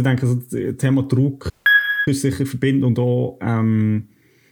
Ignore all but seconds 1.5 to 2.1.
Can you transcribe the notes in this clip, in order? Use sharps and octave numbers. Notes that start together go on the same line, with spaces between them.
G#6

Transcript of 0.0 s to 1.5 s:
denke, also das Thema Druck